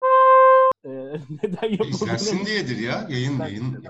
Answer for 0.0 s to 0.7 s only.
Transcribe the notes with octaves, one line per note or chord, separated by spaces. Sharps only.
C5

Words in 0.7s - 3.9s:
E, neden yapıldığını İzlensin diyedir ya. Yayın İzlensin yayın tamam.